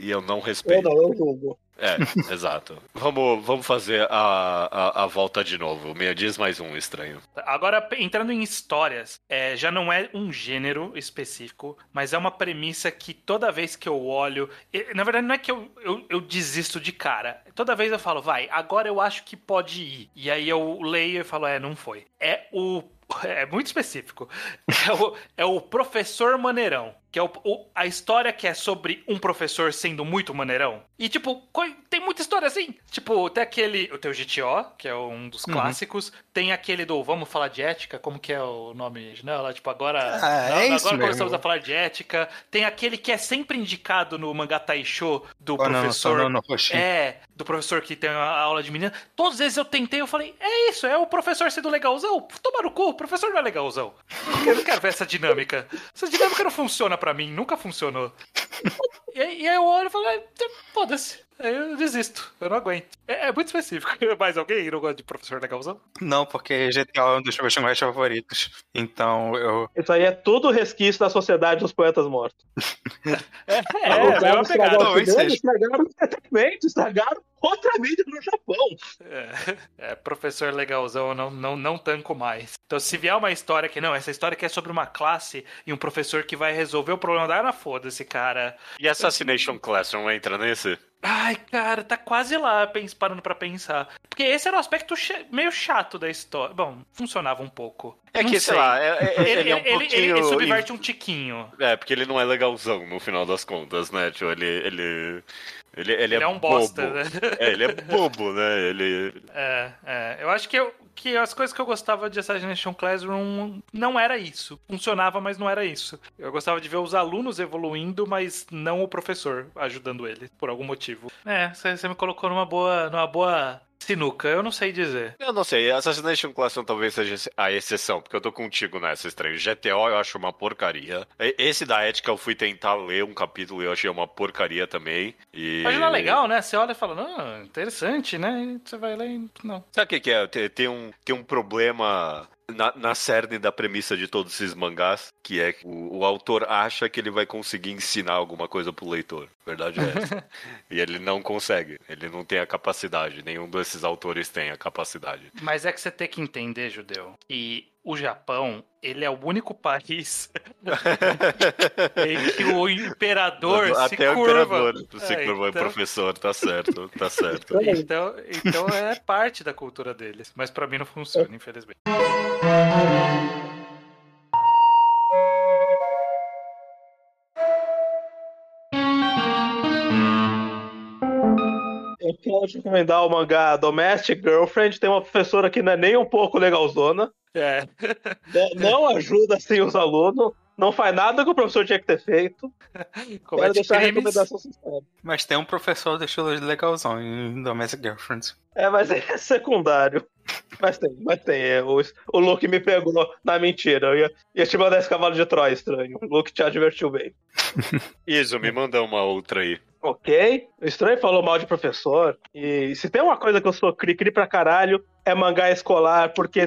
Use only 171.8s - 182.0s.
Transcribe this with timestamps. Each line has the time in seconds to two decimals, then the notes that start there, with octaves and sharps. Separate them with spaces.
171.86 G#3
171.99 B4
172.42 E3
172.71 F3
172.88 D3
174.34 A#5
175.11 C#5
175.80 F5
177.38 E5
178.73 C#4
179.02 G5
179.17 A#3
179.64 D#4
179.90 A2
181.02 C4
181.23 A3
181.38 D#6